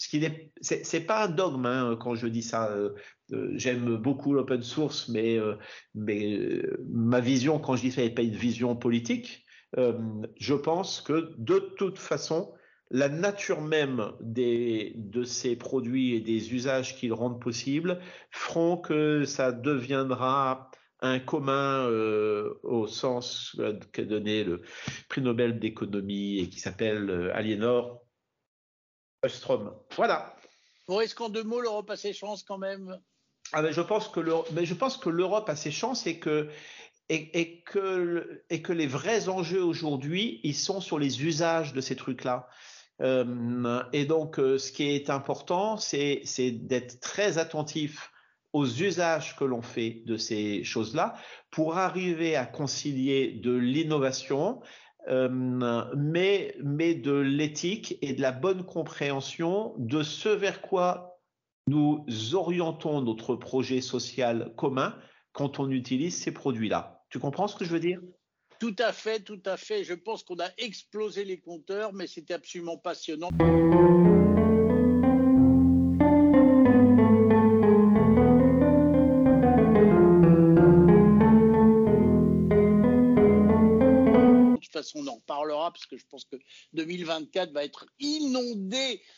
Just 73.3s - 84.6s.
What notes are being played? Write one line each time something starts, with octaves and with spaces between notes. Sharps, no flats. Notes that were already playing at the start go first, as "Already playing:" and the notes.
Already playing: E2
E3
F3
F2 D3 G#3
A3
B3
C4
F2 C3
D4
C4
G#2 B3
A3
A3
G#3
E2 B2 A3
B3
C4
D4
C4
E2 D3 C4
B3
A3
G#3
F3
E3
E2 D3 F3
G#3
A3
A3
E2 B2 G#3
G#3
B3
F2 D3 G#3
A3
C4
A3
B3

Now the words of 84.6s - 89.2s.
De toute façon, on en reparlera parce que je pense que 2024 va être inondé